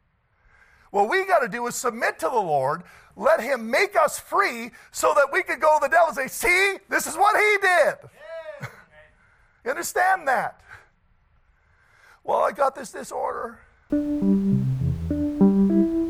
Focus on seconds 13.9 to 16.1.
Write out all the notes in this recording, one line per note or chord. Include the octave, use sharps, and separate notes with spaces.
D4
G3
C3
E2
D4
G3
E4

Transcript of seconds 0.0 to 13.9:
What we got to do is submit to the Lord, let Him make us free so that we could go to the devil and say, See, this is what He did. you understand that? Well, I got this disorder.